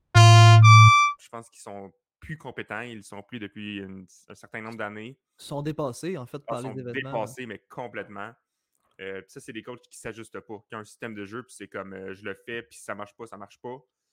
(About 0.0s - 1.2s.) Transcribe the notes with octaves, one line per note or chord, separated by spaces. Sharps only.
A2 F4
D6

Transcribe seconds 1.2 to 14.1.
Je pense qu'ils sont plus compétents. Ils le sont plus depuis une- un certain nombre d'années. Ils sont dépassés, en fait, Ils par les sont événements. dépassés, mais complètement. Euh, ça, c'est des coachs qui ne s'ajustent pas, qui ont un système de jeu, puis c'est comme euh, je le fais, puis si ça marche pas, ça marche pas.